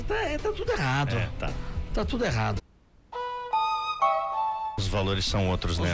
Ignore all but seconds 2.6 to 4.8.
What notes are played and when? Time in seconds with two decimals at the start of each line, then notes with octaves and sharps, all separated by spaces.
3.13 B4
3.53 A5 D#6
4.02 D5 E5 G5 C#6
4.33 A5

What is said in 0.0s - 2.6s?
Tá, é, tá tudo errado. É, tá. Tá tudo errado.